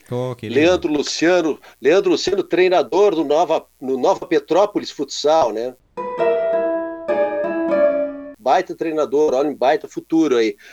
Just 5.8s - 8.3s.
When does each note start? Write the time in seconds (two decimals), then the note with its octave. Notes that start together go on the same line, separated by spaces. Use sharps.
5.97 B4
6.18 G4 A#4 E5
6.53 E4
7.08 D#4 G#4 D5
7.44 E4
7.68 C#4 D5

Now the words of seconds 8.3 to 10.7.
Baita treinador, olha um baita futuro aí.